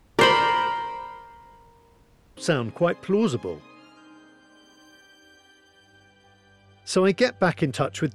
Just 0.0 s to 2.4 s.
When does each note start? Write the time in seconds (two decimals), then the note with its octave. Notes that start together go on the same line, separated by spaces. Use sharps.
0.19 A#4 C5 D5 B5